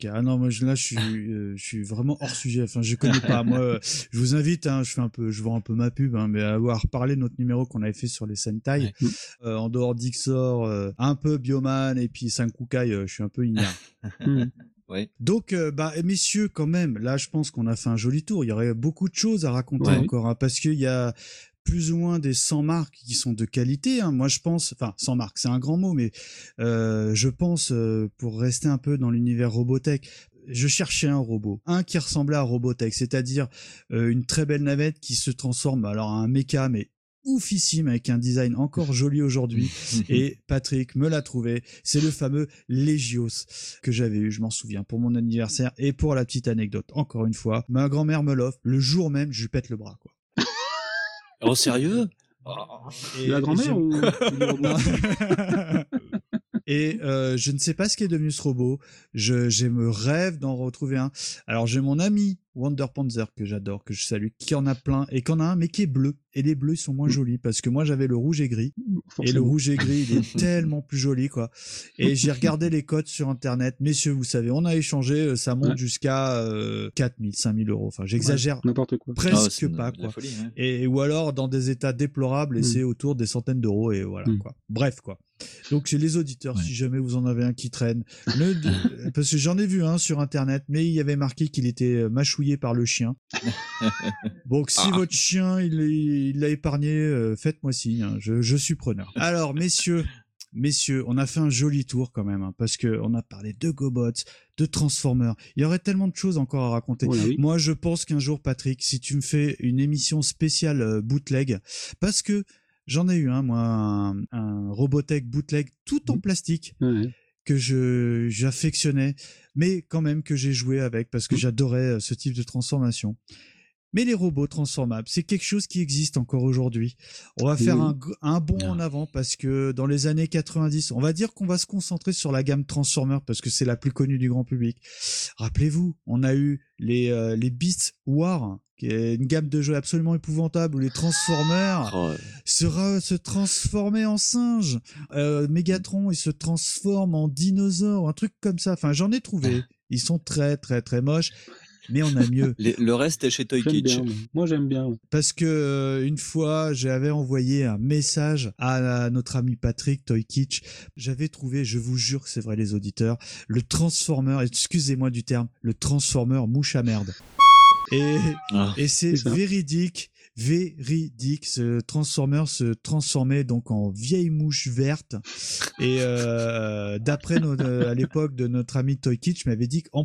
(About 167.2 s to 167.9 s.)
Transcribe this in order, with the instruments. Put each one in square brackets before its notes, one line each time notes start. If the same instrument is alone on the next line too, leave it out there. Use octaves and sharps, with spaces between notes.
[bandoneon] C#6